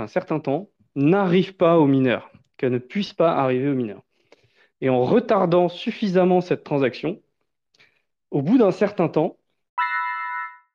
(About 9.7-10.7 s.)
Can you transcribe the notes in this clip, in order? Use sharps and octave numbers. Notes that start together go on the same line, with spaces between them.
B5 E6 F#6 A6 A#6 C7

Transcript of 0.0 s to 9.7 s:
un certain temps n'arrive pas au mineur, qu'elle ne puisse pas arriver au mineur. Et en retardant suffisamment cette transaction, au bout d'un certain temps,